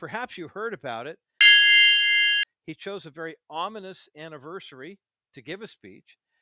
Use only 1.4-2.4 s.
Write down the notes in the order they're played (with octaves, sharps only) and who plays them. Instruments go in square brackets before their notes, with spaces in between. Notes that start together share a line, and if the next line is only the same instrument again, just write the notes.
[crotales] G#6 C7 F7 G7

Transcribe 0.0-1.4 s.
Perhaps you heard about it.